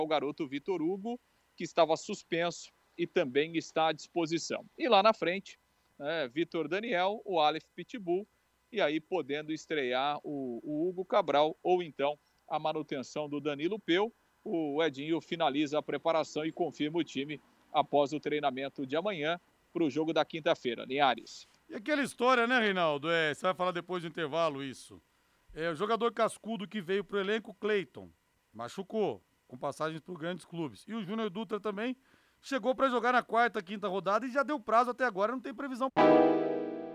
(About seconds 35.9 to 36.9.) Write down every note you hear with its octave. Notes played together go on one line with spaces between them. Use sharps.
D#3 G#3 B3 E4 G4